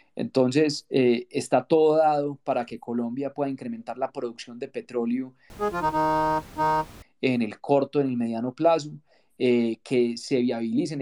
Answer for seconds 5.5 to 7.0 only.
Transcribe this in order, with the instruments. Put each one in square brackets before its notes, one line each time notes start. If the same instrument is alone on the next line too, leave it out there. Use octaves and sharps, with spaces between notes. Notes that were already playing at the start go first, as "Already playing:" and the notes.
[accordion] G#3 G#4
F3 F4
D#3 D#4
D#3 D#4
D#3 D#4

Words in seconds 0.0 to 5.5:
Entonces, eh, está todo dado para que Colombia pueda incrementar la producción de petróleo